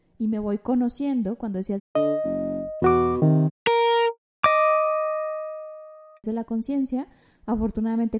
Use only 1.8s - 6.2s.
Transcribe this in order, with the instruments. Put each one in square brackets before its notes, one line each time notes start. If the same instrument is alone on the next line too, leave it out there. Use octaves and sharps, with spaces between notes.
[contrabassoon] D3 [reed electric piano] D#5
[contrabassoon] F#1
[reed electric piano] E2 F#4 D6 [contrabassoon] B2
[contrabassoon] C3 [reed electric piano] D#3
[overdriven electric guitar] A#4
[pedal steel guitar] D#5 D6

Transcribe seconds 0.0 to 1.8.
y me voy conociendo, cuando decías